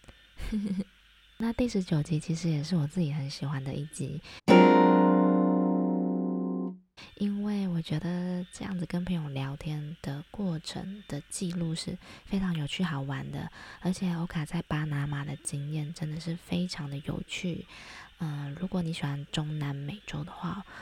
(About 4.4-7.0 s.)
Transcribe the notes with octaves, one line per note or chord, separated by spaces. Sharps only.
F#3 G#3 C4 D4 F4 A#4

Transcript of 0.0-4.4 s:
呵呵呵那第十九集其实也是我自己很喜欢的一集，